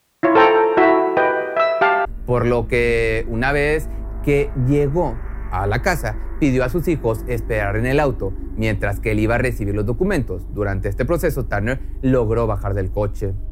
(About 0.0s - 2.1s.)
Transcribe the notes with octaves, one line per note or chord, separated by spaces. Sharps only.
E4 F4 C#5
A4 C5 G5 A#5
E4 F#4 E5
G4 B4 D#5 G5
E5 E6
G4 F5 A5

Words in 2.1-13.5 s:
por lo que una vez que llegó a la casa, pidió a sus hijos esperar en el auto mientras que él iba a recibir los documentos. Durante este proceso, Turner logró bajar del coche.